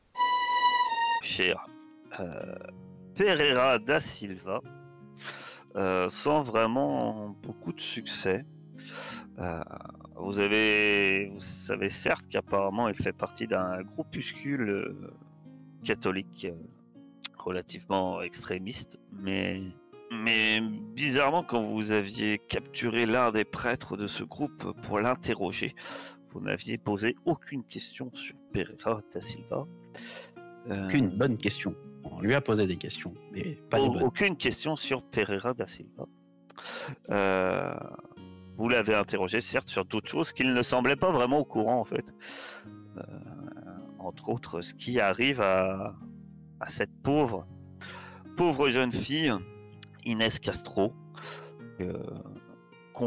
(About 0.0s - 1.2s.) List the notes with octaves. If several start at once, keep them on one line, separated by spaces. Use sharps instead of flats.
B5
B5
A#5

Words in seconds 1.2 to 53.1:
cher euh, Pereira da Silva, euh, sans vraiment beaucoup de succès. Euh, vous avez, vous savez certes qu'apparemment il fait partie d'un groupuscule euh, catholique euh, relativement extrémiste, mais mais bizarrement, quand vous aviez capturé l'un des prêtres de ce groupe pour l'interroger, vous n'aviez posé aucune question sur Pereira da Silva. Aucune bonne question. On lui a posé des questions, mais pas les bonnes. aucune question sur Pereira da Silva. Euh, vous l'avez interrogé, certes, sur d'autres choses qu'il ne semblait pas vraiment au courant, en fait. Euh, entre autres, ce qui arrive à, cette pauvre, pauvre jeune fille, Inès Castro, qu'on